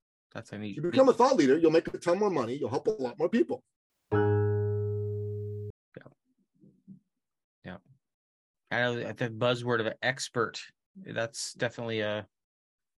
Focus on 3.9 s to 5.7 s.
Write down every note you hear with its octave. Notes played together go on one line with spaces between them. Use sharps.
G#2 G#5 E6 F#6